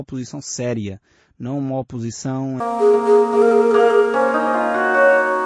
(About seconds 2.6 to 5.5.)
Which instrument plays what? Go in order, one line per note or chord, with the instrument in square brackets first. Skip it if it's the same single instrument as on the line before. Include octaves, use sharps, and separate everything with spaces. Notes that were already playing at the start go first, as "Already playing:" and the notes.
Already playing: [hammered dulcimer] A#3 C4
[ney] G#4
[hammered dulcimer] A#3
[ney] G#4
[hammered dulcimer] A#3 [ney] G#4
[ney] A#4
G#4
A#4
[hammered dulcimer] A#3 [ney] G#4
[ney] A#4
G#4
[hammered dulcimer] C#4 [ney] C5
[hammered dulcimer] D#4
F4
F#4
[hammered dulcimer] F#4 [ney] C#5